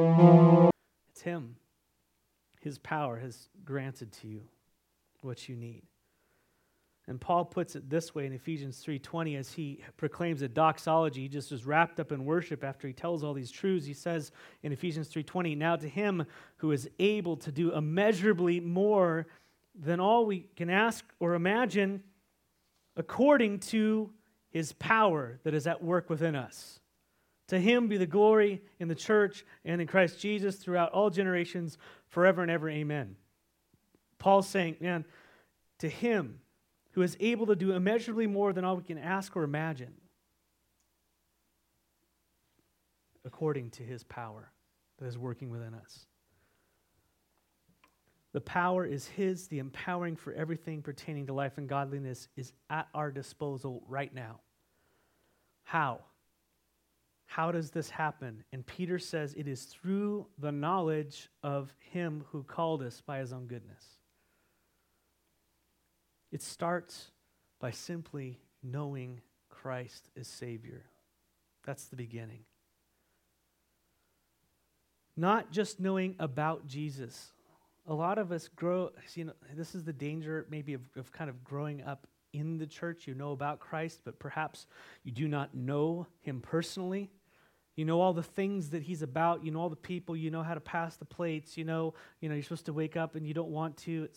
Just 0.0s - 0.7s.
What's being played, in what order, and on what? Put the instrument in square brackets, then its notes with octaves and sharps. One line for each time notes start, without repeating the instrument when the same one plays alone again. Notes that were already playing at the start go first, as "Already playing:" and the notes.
Already playing: [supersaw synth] E3
F3